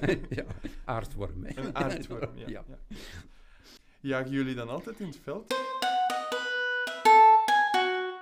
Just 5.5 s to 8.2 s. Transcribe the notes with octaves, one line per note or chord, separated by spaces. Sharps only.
C5
F#5
D#5
B4
E5
A4
G#5
F#4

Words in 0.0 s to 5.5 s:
ja. aardworm. hè. Een aardworm, ja. ja. ja. Jagen jullie dan altijd in het veld?